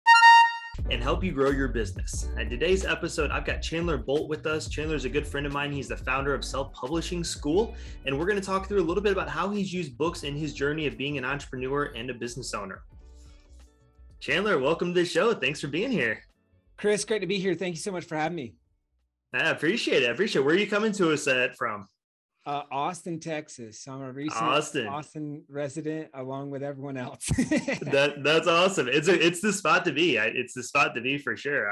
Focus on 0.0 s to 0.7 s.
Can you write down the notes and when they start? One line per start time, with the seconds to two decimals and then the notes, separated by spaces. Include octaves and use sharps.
0.07 A#5
0.14 F6
0.22 A#5